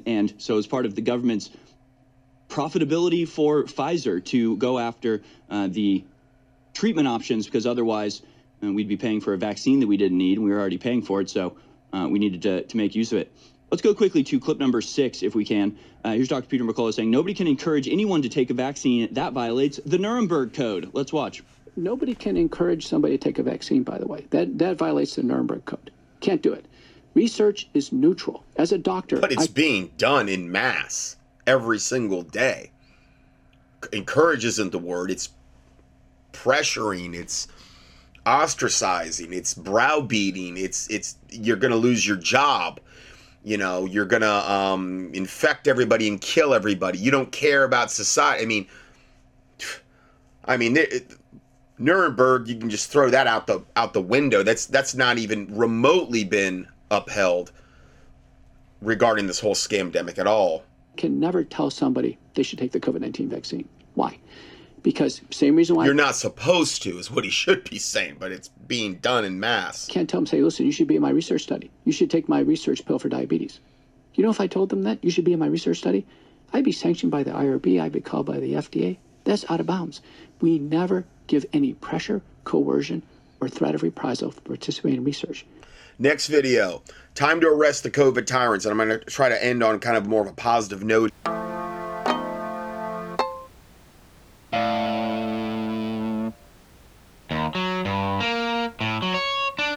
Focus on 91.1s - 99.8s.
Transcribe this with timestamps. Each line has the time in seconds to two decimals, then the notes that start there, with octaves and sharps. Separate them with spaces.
91.26 E3 F3 A3
92.06 B3 D#4 D#5
93.19 C5 A5
94.53 A2 D5 F5
97.31 D#2
97.55 F#3
97.85 G2
98.20 A#3
98.81 A2
99.02 F#3
99.14 C#5
99.59 D4